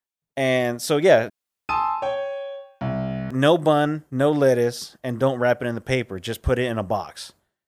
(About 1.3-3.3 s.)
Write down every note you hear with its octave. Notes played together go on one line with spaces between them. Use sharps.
G#5 A5 C6 D#6 E6 D#7
C#5 G5
C2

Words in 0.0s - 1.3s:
And so yeah,